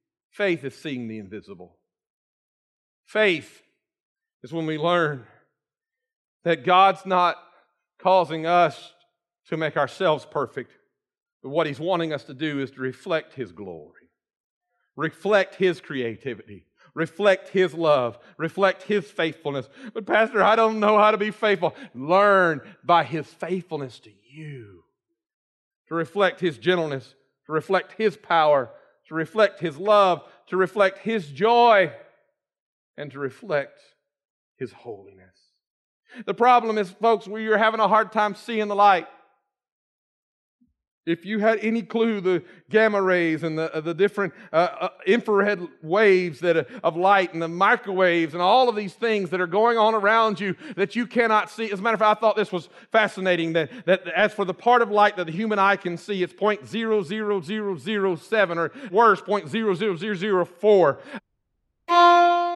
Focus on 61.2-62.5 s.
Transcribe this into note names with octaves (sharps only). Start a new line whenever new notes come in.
F4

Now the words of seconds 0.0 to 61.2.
faith is seeing the invisible. Faith is when we learn that God's not causing us to make ourselves perfect, but what He's wanting us to do is to reflect His glory, reflect His creativity, reflect His love, reflect His faithfulness. But, Pastor, I don't know how to be faithful. Learn by His faithfulness to you to reflect His gentleness, to reflect His power, to reflect His love, to reflect His joy, and to reflect His holiness. The problem is, folks, we are having a hard time seeing the light. If you had any clue, the gamma rays and the, uh, the different uh, uh, infrared waves that, uh, of light and the microwaves and all of these things that are going on around you that you cannot see. As a matter of fact, I thought this was fascinating that, that as for the part of light that the human eye can see, it's 0.00007 or worse, 0.00004.